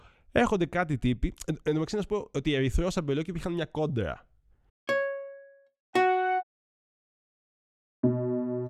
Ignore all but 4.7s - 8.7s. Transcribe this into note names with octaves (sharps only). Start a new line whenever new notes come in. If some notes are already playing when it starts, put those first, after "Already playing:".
C#5
F#4 F#5
B2